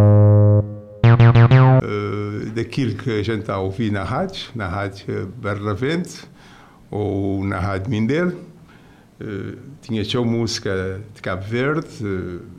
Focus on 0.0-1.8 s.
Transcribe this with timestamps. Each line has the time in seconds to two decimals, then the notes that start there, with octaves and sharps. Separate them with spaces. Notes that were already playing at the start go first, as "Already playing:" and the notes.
Already playing: G#2
1.04 A#2
1.20 A#2
1.35 A#2
1.51 C3